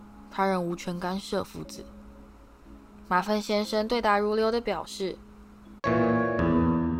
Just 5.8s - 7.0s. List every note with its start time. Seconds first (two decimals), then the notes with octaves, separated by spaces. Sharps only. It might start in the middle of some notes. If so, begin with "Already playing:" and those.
5.84 A#2 E3 C#5
6.39 E2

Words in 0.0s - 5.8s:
他人无权干涉。夫子，马粪先生对答如流地表示